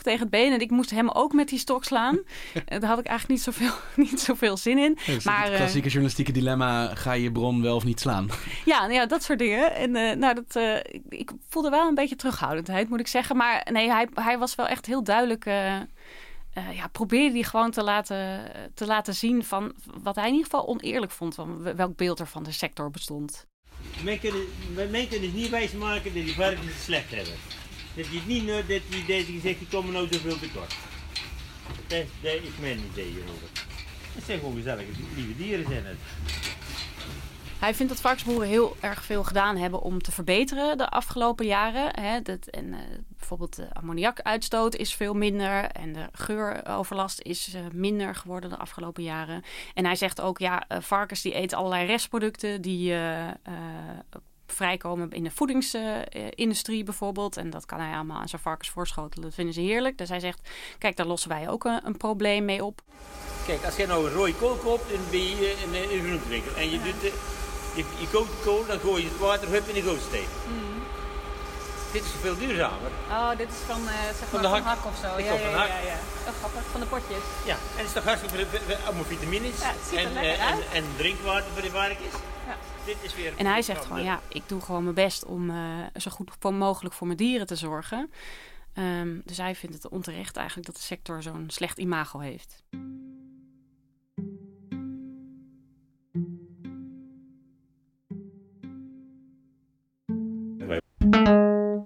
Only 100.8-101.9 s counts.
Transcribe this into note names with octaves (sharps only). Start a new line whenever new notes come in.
G#3
A3
G#3